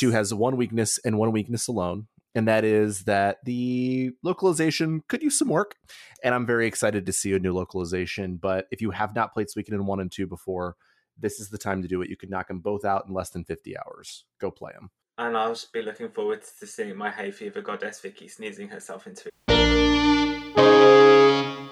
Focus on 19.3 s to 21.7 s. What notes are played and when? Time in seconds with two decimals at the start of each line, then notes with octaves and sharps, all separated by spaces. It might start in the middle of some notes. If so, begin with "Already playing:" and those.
19.49 A#1 D4 A#4
20.58 C#3 C#4 D#4 G#4 C5